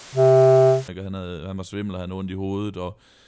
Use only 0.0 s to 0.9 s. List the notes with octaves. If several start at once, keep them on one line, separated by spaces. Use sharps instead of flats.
C3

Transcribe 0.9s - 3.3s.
Ikke? Han, havde, han var svimmel og havde ondt i hovedet, og